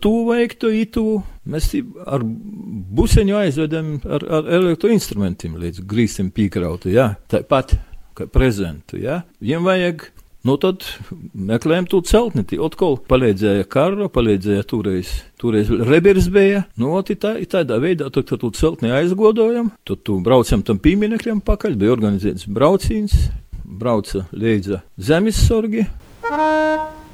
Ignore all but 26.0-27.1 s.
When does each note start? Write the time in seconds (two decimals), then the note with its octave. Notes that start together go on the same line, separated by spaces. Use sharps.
26.24 A#4
26.30 D4
26.37 D#4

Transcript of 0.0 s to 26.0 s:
tu to itu, mēs ar buseņu aizvedam ar, ar elektroinstrumentiem līdz grīstam pīkrautu, jā, tāpat kā prezentu, jā. Viņiem vajag Nu, tad meklējām to celtni. Atkal palīdzēja kara, palīdzēja toreiz, toreiz rebers bija. Nu, tā, tādā veidā, tad, kad to celtni aizgodojam, tad tu braucam tam pieminekļam pakaļ, bija organizēts brauciens, brauca līdzi zemessorgi,